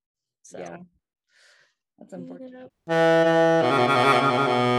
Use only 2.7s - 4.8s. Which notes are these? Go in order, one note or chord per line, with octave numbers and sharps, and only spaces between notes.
E3
E3
B2
C#3
B2
C#3
B2
C#3
B2
C#3
B2
C#3
B2